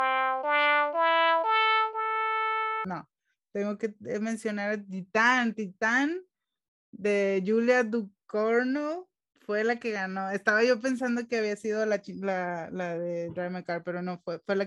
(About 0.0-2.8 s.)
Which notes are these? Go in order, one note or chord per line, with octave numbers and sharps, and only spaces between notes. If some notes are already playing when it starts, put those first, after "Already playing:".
Already playing: C4
D4
E4
A4
A4